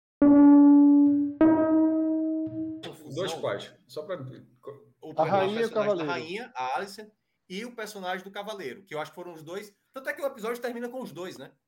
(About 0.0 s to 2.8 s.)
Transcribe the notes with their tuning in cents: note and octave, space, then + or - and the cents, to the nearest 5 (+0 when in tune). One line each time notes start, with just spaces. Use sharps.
D4 -40
D#4 +35